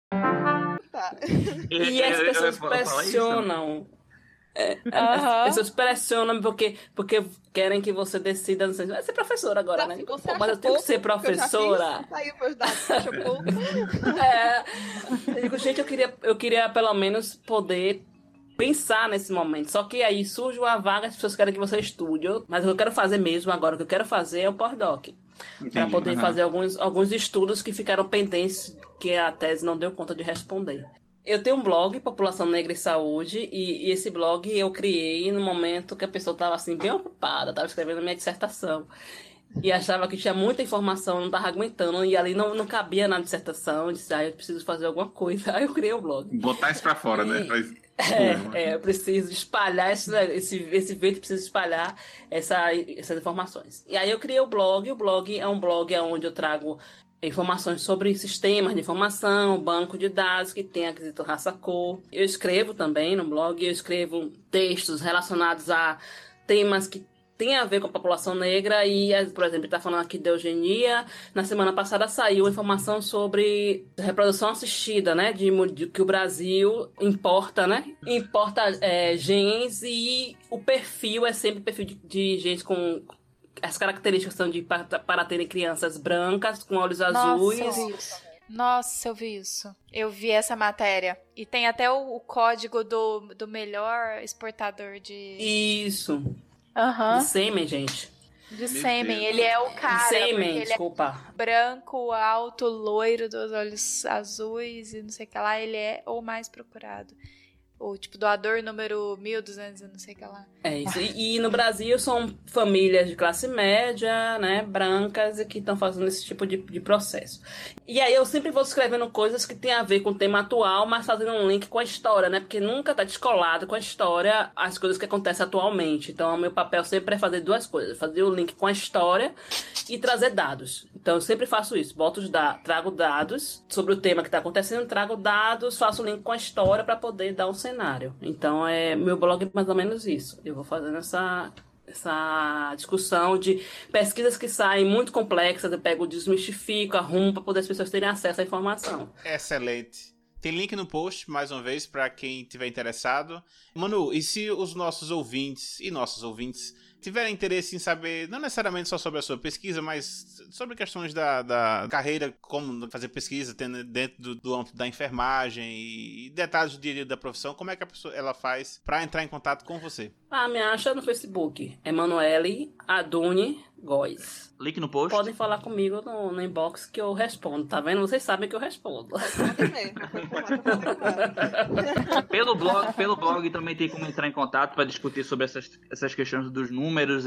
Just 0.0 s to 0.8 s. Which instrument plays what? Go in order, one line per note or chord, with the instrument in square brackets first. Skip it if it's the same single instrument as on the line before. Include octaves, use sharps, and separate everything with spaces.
[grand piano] G3
[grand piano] D3 F3 [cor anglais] C4
[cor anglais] D4